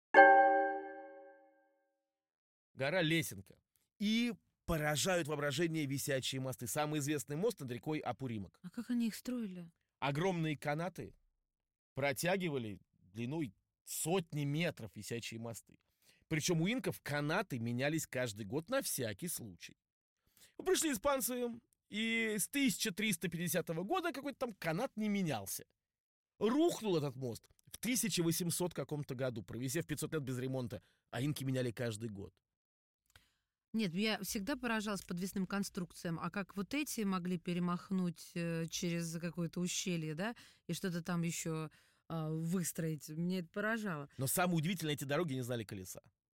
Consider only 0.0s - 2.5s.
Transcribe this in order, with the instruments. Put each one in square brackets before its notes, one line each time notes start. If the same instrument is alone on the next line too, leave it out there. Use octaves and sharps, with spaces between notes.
[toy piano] D#4 G4 C#5 G5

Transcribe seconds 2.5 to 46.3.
Гора Лесенка. И поражают воображение висячие мосты. Самый известный мост над рекой Апуримок. А как они их строили? Огромные канаты протягивали длиной сотни метров висячие мосты. Причем у инков канаты менялись каждый год на всякий случай. Пришли испанцы, и с 1350 года какой-то там канат не менялся. Рухнул этот мост в 1800 каком-то году, провисев 500 лет без ремонта, а инки меняли каждый год. Нет, я всегда поражалась подвесным конструкциям, а как вот эти могли перемахнуть э, через какое-то ущелье, да, и что-то там еще а, выстроить, мне это поражало. Но самое удивительное, эти дороги не знали колеса.